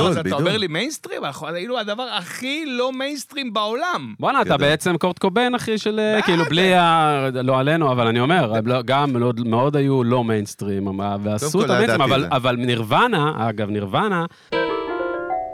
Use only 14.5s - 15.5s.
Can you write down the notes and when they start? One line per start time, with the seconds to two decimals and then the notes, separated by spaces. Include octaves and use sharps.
14.52 E4 A#4 C5 D5
14.68 D#4 G4 A4 D6
14.87 D#4 F4 F#4 F5
15.00 C5
15.14 D5
15.30 E5 F#5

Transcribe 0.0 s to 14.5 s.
אתה. אומר לי מיינסטרים? אנחנו היינו הדבר הכי לא מיינסטרים בעולם. בואנה, אתה. בעצם קורט קובן, אחי, של... אה. כאילו, בלי ה... לא עלינו, אבל אני אומר, לא- גם מאוד- מאוד היו לא מיינסטרים, ועשו את לא המיינסטרים, אבל- נירוונה, אגב, נירוונה,